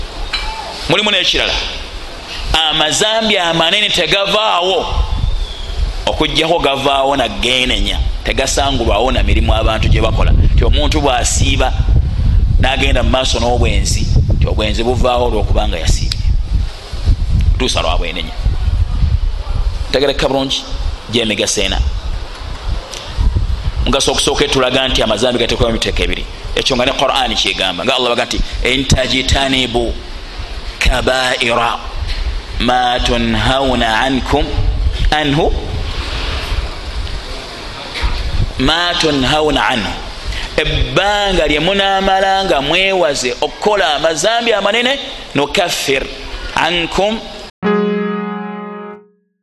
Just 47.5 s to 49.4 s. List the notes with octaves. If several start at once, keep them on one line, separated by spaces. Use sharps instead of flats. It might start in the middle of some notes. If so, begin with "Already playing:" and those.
F#3 G#3 G#4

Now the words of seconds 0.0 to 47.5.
mulimu n'ekirala. Amazambi amanene tegavaawo okugjako gavaawo nagenenya tegasangulwawo na mirimu abantu gye bakola. Ti omuntu bwasiiba nagenda mu maaso n'obwenzi ti obwenzi buvaawo olwokubanga yasiibye. Kutuusa lwabwenenya tegereka bulungi? Gyemigaso ena. Mugaso okusooka etulaga nti amazambi gateekwa emiteeko ebiri. Ekyo nga ne qurani kyegamba. Nga allah baga nti intajitanibu kabaira ma tunhauna ankum anhu ma tunhauna anhu. Ebbanga lyemunamala nga mwewaze okukola amazambi amanene nukaffir ankum